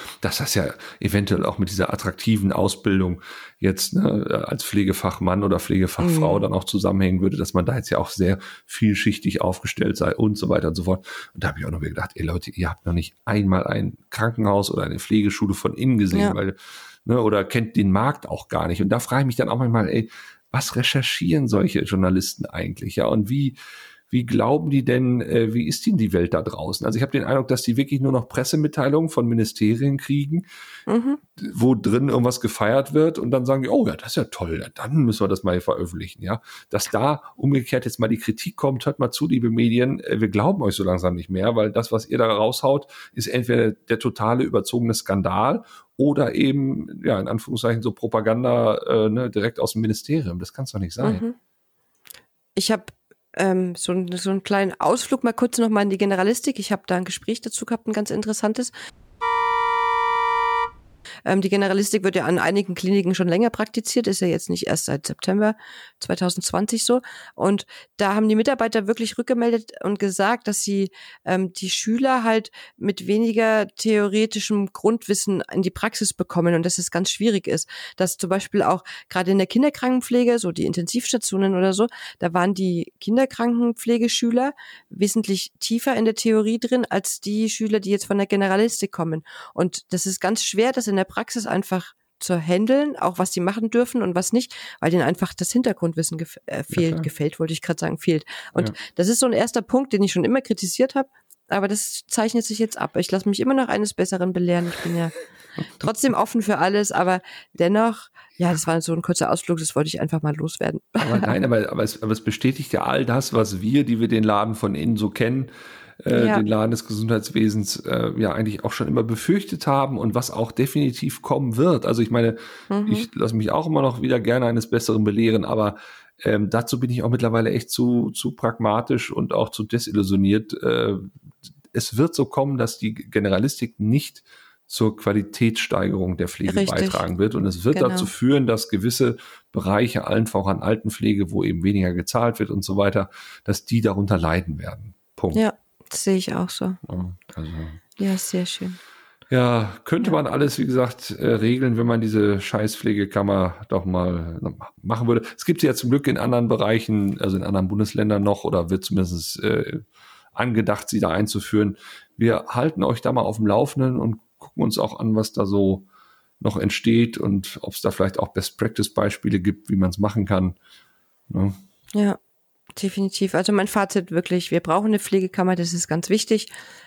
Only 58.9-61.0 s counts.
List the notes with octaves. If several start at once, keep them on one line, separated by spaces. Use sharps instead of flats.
A#4 B5 D6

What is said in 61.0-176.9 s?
Ähm, die Generalistik wird ja an einigen Kliniken schon länger praktiziert, ist ja jetzt nicht erst seit September 2020 so. Und da haben die Mitarbeiter wirklich rückgemeldet und gesagt, dass sie ähm, die Schüler halt mit weniger theoretischem Grundwissen in die Praxis bekommen und dass es ganz schwierig ist. Dass zum Beispiel auch gerade in der Kinderkrankenpflege, so die Intensivstationen oder so, da waren die Kinderkrankenpflegeschüler wesentlich wesentlich tiefer in der Theorie drin als die Schüler, die jetzt von der Generalistik kommen. Und das ist ganz schwer, das in der Praxis einfach zu handeln, auch was die machen dürfen und was nicht, weil denen einfach das Hintergrundwissen gef äh, fehlt, ja, gefällt, wollte ich gerade sagen, fehlt. Und ja. das ist so ein erster Punkt, den ich schon immer kritisiert habe, aber das zeichnet sich jetzt ab. Ich lasse mich immer noch eines Besseren belehren. Ich bin ja trotzdem offen für alles, aber dennoch, ja, das war so ein kurzer Ausflug, das wollte ich einfach mal loswerden. Aber nein, aber, aber, es, aber es bestätigt ja all das, was wir, die wir den Laden von innen so kennen, äh, ja. den Laden des Gesundheitswesens äh, ja eigentlich auch schon immer befürchtet haben und was auch definitiv kommen wird. Also ich meine, mhm. ich lasse mich auch immer noch wieder gerne eines Besseren belehren, aber ähm, dazu bin ich auch mittlerweile echt zu, zu pragmatisch und auch zu desillusioniert. Äh, es wird so kommen, dass die Generalistik nicht zur Qualitätssteigerung der Pflege Richtig. beitragen wird. Und es wird genau. dazu führen, dass gewisse Bereiche, allen voran Altenpflege, wo eben weniger gezahlt wird und so weiter, dass die darunter leiden werden. Punkt. Ja, das sehe ich auch so. Ja, also, ja sehr schön. Ja, könnte man alles, wie gesagt, äh, regeln, wenn man diese Scheißpflegekammer doch mal machen würde. Es gibt sie ja zum Glück in anderen Bereichen, also in anderen Bundesländern noch, oder wird zumindest äh, angedacht, sie da einzuführen. Wir halten euch da mal auf dem Laufenden und gucken uns auch an, was da so noch entsteht und ob es da vielleicht auch Best-Practice-Beispiele gibt, wie man es machen kann. Ne? Ja, definitiv. Also mein Fazit wirklich, wir brauchen eine Pflegekammer, das ist ganz wichtig,